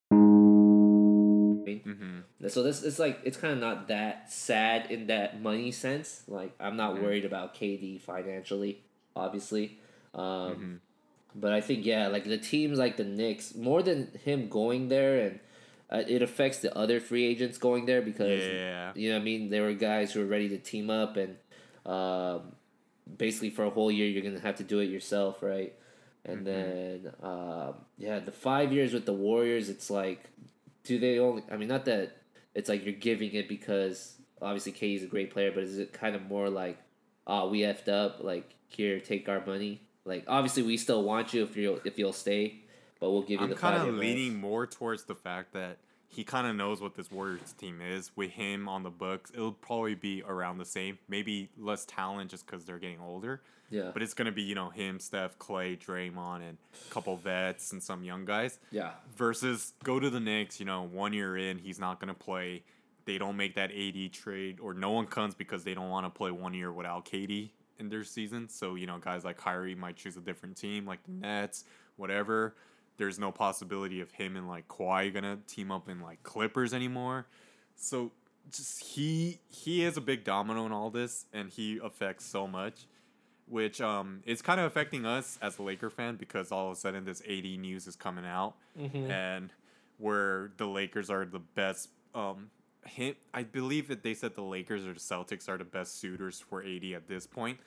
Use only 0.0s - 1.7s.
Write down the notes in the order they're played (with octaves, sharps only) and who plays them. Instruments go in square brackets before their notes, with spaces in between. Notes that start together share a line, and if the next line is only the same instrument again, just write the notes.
[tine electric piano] G#3 D#4